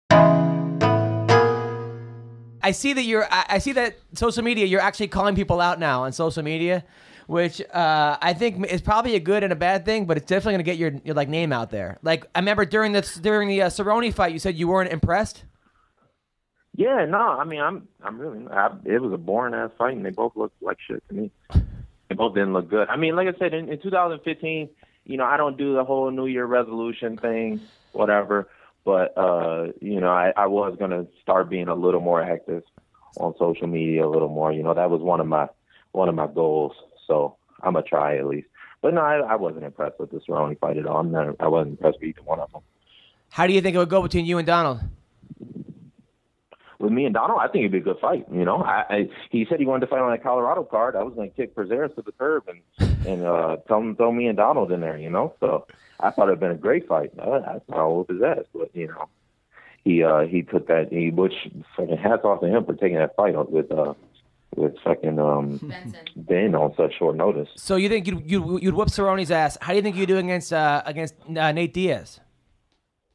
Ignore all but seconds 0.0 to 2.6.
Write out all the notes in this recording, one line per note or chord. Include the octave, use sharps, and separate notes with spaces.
C#3 E3 G#3 B3
A2 B3
A#2 A#3 B3 G#4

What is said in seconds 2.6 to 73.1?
I see that you're. I, I see that social media. You're actually calling people out now on social media, which uh, I think is probably a good and a bad thing. But it's definitely gonna get your, your like name out there. Like I remember during the during the uh, Cerrone fight, you said you weren't impressed. Yeah, no, I mean, I'm, I'm really. I, it was a boring ass fight, and they both looked like shit to me. They both didn't look good. I mean, like I said, in, in 2015, you know, I don't do the whole New Year resolution thing, whatever. But uh, you know, I, I was gonna start being a little more active on social media, a little more. You know, that was one of my one of my goals. So I'm gonna try at least. But no, I, I wasn't impressed with this Cerrone fight at all. Not, I wasn't impressed with either one of them. How do you think it would go between you and Donald? With me and Donald, I think it'd be a good fight. You know, I, I he said he wanted to fight on that Colorado card. I was going to kick Prazeres to the curb and and uh, tell him throw me and Donald in there. You know, so I thought it'd been a great fight. I, I thought I'll whoop his ass, but you know, he uh, he took that. He which fucking hats off to him for taking that fight with uh with fucking um Benson. Ben on such short notice. So you think you'd you'd, you'd whoop Cerrone's ass? How do you think you do against uh, against uh, Nate Diaz?